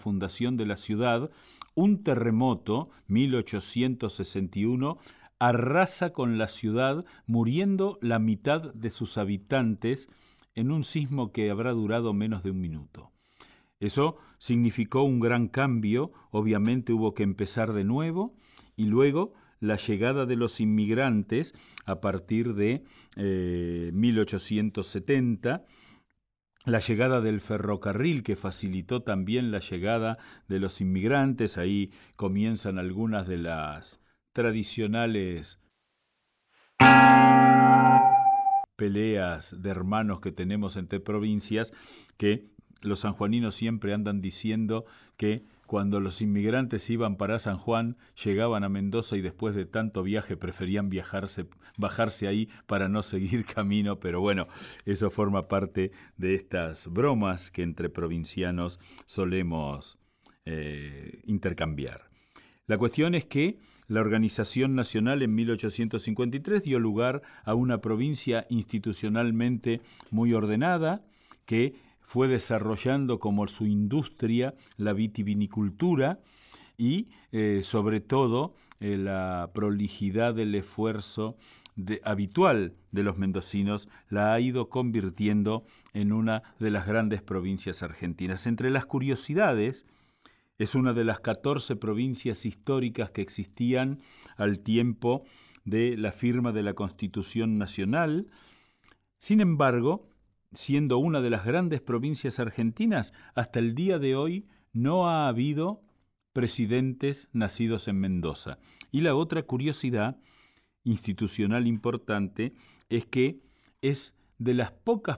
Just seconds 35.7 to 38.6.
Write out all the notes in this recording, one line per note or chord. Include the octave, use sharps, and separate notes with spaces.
C3 A#3 C#4 G5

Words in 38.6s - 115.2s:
peleas de hermanos que tenemos entre provincias, que los sanjuaninos siempre andan diciendo que cuando los inmigrantes iban para San Juan, llegaban a Mendoza y después de tanto viaje preferían viajarse, bajarse ahí para no seguir camino, pero bueno, eso forma parte de estas bromas que entre provincianos solemos eh, intercambiar. La cuestión es que la organización nacional en 1853 dio lugar a una provincia institucionalmente muy ordenada que fue desarrollando como su industria la vitivinicultura y eh, sobre todo eh, la prolijidad del esfuerzo habitual de los mendocinos la ha ido convirtiendo en una de las grandes provincias argentinas. Entre las curiosidades, es una de las 14 provincias históricas que existían al tiempo de la firma de la Constitución Nacional. Sin embargo, siendo una de las grandes provincias argentinas, hasta el día de hoy no ha habido presidentes nacidos en Mendoza. Y la otra curiosidad institucional importante es que es de las pocas